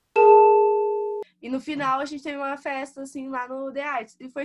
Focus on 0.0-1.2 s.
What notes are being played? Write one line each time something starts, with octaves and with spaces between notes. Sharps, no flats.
G#4 A#4 A5 E7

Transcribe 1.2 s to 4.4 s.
E no final a gente teve uma festa assim lá no The Arts e foi